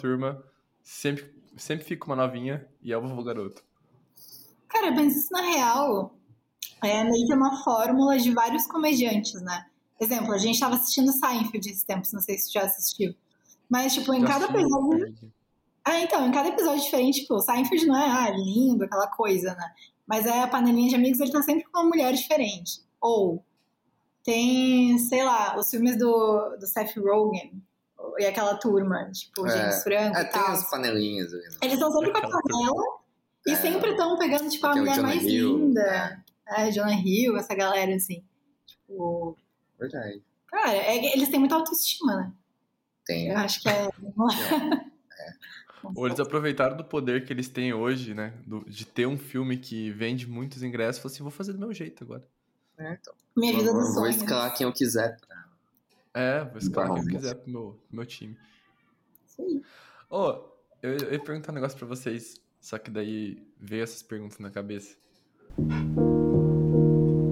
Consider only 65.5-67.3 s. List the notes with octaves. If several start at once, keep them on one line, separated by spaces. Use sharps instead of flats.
D#2
D#3 A#3 F4 A#4
D#2
D#3 A#3 F4 A#4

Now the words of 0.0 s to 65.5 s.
turma, sempre, sempre fica uma novinha e é o vovô garoto. Cara, mas isso na real é meio que uma fórmula de vários comediantes, né? Exemplo, a gente tava assistindo Seinfeld esses tempos, não sei se tu já assistiu. Mas, tipo, em Já cada episódio. Ah, então, em cada episódio diferente, tipo, o Seinfeld não é ah, lindo, aquela coisa, né? Mas é a panelinha de amigos, ele tá sempre com uma mulher diferente. Ou tem, sei lá, os filmes do, do Seth Rogen e aquela turma, tipo, É. James Franco É, e tem tal. as panelinhas ali. né? Eles estão sempre com a panela e É. sempre estão pegando, tipo, a Tem o mulher mais Hill, linda. É, Jonah Hill, essa galera, assim. Tipo, Verdade. cara, é- eles têm muita autoestima, né? Tem. Eu acho que é. Ou eles aproveitaram do poder que eles têm hoje, né? do- de ter um filme que vende muitos ingressos e falaram assim, vou fazer do meu jeito agora. É, então. Minha vida Vou, dos vou sonhos. escalar quem eu quiser. É, vou escalar quem eu quiser pro meu, pro meu time. Isso aí. Ô, eu, eu ia perguntar um negócio pra vocês, só que daí veio essas perguntas na cabeça.